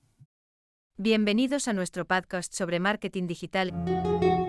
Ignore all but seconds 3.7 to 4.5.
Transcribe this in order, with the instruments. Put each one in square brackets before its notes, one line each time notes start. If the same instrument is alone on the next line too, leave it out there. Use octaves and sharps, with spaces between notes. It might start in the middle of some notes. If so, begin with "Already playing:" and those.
Already playing: [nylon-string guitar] F2 C#3 F3
F#4
G#4
F#4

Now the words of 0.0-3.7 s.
Bienvenidos a nuestro podcast sobre marketing digital.